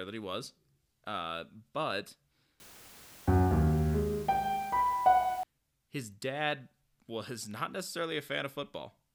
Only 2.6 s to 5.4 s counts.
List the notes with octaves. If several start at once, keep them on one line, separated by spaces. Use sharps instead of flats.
F#2
D#2
G#3
G5
B5
F#5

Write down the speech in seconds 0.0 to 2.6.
that he was. Uh, but